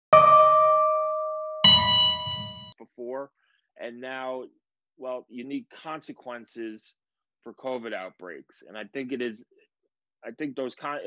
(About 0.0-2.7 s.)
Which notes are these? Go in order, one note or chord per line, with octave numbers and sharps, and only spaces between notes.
D#5 D6
B5